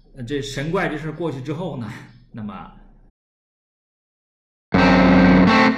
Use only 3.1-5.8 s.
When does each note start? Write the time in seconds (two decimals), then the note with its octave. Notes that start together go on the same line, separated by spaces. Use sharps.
4.74 G#1 F#2 C4
5.47 A3 C4